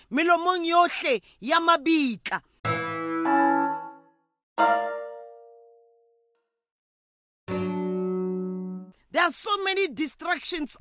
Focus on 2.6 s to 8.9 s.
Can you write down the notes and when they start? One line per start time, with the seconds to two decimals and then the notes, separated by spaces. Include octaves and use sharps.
2.65 E3
3.25 C#4 A5 B5
4.58 A#4 D5 F5 A#5
7.48 F#3 D4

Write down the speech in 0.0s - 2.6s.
melomong yohle ya mabitla.